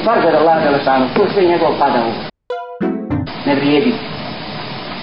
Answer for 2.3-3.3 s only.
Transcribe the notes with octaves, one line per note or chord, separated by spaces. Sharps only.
B4 F5
F#3 G#3 A3 C4 E4 F#4
F#2 A#2 D3 D#3 C4 D4